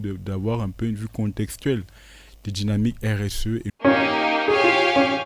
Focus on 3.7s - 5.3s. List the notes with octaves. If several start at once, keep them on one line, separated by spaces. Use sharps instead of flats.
A#3 C#4 D#4 G4
G4 G#4 C#5 F5 G#5
F4
C#4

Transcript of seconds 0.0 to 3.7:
d'avoir un peu une vue contextuelle des dynamiques RSE et